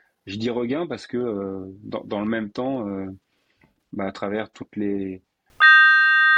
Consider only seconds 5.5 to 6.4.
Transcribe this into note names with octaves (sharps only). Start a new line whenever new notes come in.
D#6 G6 A#6